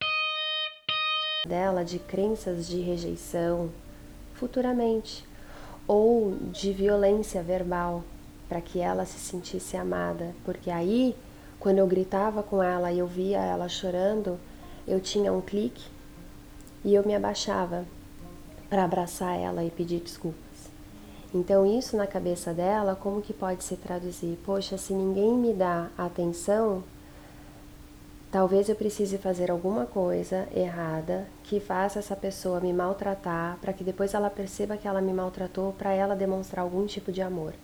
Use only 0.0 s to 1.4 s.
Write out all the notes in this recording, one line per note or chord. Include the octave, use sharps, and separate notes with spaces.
D#5
D#5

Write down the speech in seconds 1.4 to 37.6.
dela de crenças de rejeição futuramente ou de violência verbal para que ela se sentisse amada, porque aí quando eu gritava com ela e eu via ela chorando, eu tinha um clique e eu me abaixava para abraçar ela e pedir desculpas. Então isso na cabeça dela, como que pode se traduzir? Poxa, se ninguém me dá atenção, Talvez eu precise fazer alguma coisa errada que faça essa pessoa me maltratar, para que depois ela perceba que ela me maltratou, para ela demonstrar algum tipo de amor.